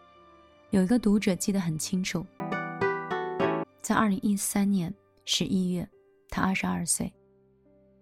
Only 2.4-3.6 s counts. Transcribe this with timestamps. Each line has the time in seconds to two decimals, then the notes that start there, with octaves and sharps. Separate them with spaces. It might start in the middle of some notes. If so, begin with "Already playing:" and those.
Already playing: E3 G3 B3
2.52 D5 F#5
2.81 G4 B4
3.11 F#4 A4
3.40 E3 A3 C#4 E4 G4